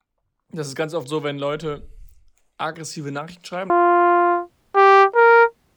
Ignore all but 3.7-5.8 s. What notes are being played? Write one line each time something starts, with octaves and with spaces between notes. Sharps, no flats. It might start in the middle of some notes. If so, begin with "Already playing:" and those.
Already playing: F4
G4
A#4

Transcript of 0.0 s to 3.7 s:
Das ist ganz oft so, wenn Leute aggressive Nachrichten schreiben.